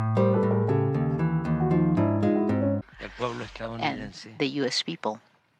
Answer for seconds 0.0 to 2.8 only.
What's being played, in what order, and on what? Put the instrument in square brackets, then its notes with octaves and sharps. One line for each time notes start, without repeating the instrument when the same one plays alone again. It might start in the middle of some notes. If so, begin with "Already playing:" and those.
Already playing: [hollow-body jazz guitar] A2
[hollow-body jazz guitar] G3 [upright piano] A#4 C5
[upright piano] A4 B4
[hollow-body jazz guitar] A2
[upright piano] G#4 A#4
[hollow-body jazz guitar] C#3 [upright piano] G4 A4
[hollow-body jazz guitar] D#2
E3
D#2
[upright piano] F#4
[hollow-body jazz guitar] F3 [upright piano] D#4 F4
[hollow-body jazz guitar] G#2 [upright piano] D4 E4
[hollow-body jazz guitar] G#3 [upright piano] D#4 F4
[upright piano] E4 F#4
[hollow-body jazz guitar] G#2 [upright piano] C4
[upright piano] C#4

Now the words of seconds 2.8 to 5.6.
El pueblo and estadounidense the U.S. people